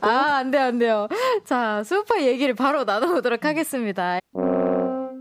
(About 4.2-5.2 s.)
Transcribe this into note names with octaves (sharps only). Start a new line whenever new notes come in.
F#2 C4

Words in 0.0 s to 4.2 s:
아, 안 돼요, 안 돼요. 자, 수우파 얘기를 바로 나눠보도록 하겠습니다.